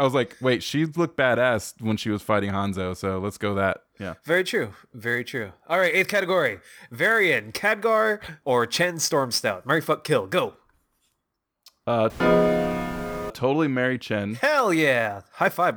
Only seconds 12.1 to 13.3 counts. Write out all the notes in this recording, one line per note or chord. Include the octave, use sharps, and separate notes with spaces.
C#3 F3 B3 D#4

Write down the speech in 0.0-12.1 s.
was like, wait, she looked badass when she was fighting Hanzo, so let's go that. Yeah, Very true. Very true. All right, eighth category. Varian, Khadgar, or Chen Stormstout? Marry fuck kill. Go. uh,